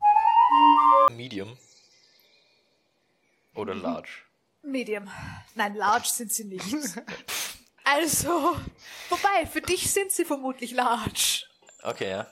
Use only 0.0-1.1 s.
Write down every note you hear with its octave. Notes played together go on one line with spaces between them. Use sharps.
G#5
A5
A#5
B5
D4 A#5 C6
C6 D6
C#5